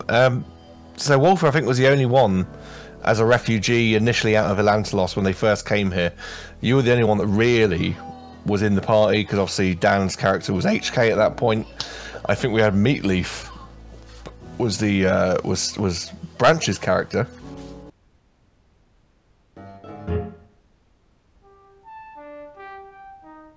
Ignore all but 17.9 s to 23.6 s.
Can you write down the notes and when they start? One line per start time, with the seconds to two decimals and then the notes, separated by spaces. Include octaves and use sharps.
19.57 G2
19.84 G#2 D3 E5
20.07 F2 A2 G#3 G#4 D5 F5
21.43 G4
21.86 A5
22.16 D4
22.56 G4
22.91 G5
23.24 D#4